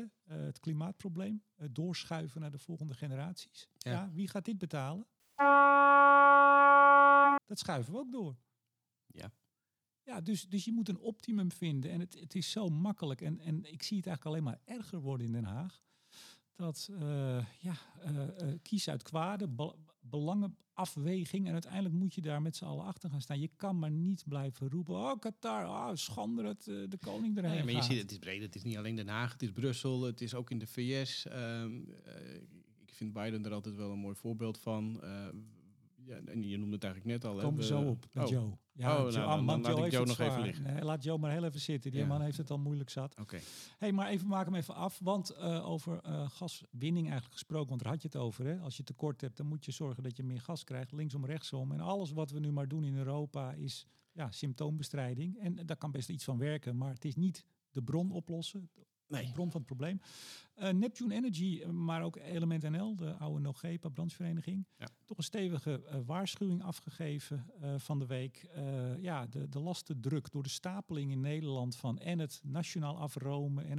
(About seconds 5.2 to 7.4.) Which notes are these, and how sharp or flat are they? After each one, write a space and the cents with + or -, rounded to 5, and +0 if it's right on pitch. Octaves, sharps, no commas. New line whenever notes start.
C#4 +30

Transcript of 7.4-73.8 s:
Dat schuiven we ook door. Ja. Ja, dus, dus je moet een optimum vinden. En het, het is zo makkelijk. En, en ik zie het eigenlijk alleen maar erger worden in Den Haag. Dat eh, ja, eh, eh, kies uit kwade, be- belangenafweging. En uiteindelijk moet je daar met z'n allen achter gaan staan. Je kan maar niet blijven roepen. Oh, Qatar, oh, schande dat de koning erheen Nee, maar je ziet, het is breed. Het is niet alleen Den Haag, het is Brussel, het is ook in de VS. Ehm, eh, ik vind Biden er altijd wel een mooi voorbeeld van. Eh, ja, en je noemde het eigenlijk net al. we we- zo op met oh, Joe. Ja, Oh, nou, Joe, dan- man, dan laat ik heeft Joe het nog even liggen. Nee, laat Joe maar heel even zitten. Die Ja. man heeft het al moeilijk zat. Oké. hey, maar even maak hem even af. Want eh, over eh, gaswinning eigenlijk gesproken, want daar had je het over. Hè? Als je tekort hebt, dan moet je zorgen dat je meer gas krijgt, linksom, rechtsom. En alles wat we nu maar doen in Europa is ja, symptoombestrijding. En daar kan best iets van werken, maar het is niet de bron oplossen. De Nee. bron van het probleem. Eh, Neptune Energy, eh, maar ook Element NL, de oude Nogepa branchevereniging. Ja. Toch een stevige eh, waarschuwing afgegeven van de week. Ja, de, de lastendruk door de stapeling in Nederland van en het nationaal afromen en